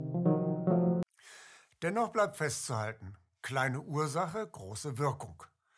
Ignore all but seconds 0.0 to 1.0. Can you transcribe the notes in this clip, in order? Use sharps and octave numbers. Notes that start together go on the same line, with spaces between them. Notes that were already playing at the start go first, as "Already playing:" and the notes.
Already playing: C3 D#3
F3
D#3 F#3
F#3
F3 A3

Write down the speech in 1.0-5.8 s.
Dennoch bleibt festzuhalten, kleine Ursache, große Wirkung.